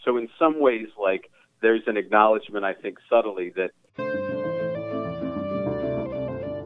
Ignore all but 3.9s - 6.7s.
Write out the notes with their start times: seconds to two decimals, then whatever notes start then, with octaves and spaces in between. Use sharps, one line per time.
3.98 D3 A3 C5
4.14 G2
4.29 D3 A3 D4
4.44 A1
4.59 A2 E3 A3
4.75 A2 D5
4.91 A3 C4 E4
5.05 E2
5.21 E3 C4 E4
5.36 G2
5.51 D3 G3
5.66 D2
5.82 C3 A3 C4 E4
5.97 C2
6.06 C5
6.12 C3 A3 C4 D5
6.28 G1 C5
6.43 D3 D5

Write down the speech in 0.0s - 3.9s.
So in some ways, like there's an acknowledgement, I think, subtly that,